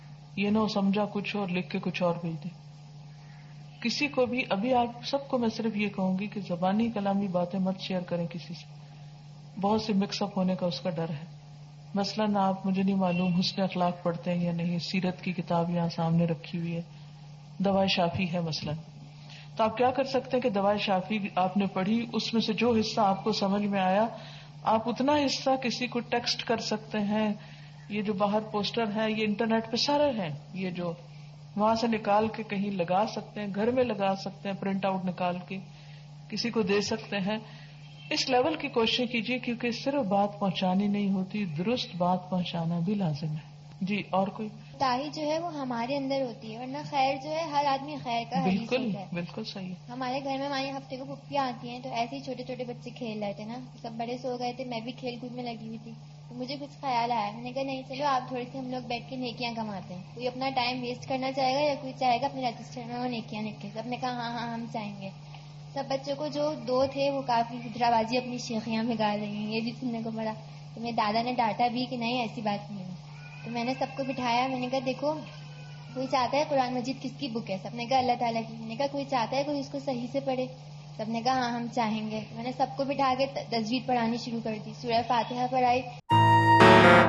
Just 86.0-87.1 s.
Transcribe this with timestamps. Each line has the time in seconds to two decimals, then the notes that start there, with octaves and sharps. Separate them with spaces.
86.11 A1 A2 A#5
86.60 D#2 A2 F#3 A3
86.83 F3 B4 E5 G5